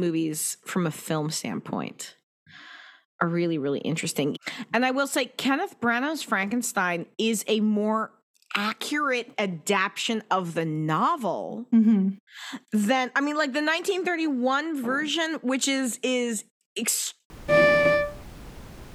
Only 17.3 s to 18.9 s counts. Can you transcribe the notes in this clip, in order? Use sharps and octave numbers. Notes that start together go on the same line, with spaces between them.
D5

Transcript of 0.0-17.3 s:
movies from a film standpoint are really really interesting. And i will say kenneth branagh's frankenstein is a more accurate adaptation of the novel Mm-hmm. than I mean like the 1931 version which is is